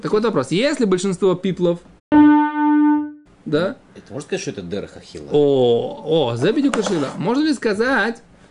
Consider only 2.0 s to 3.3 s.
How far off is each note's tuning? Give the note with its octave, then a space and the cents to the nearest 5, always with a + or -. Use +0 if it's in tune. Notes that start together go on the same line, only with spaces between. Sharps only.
D4 +25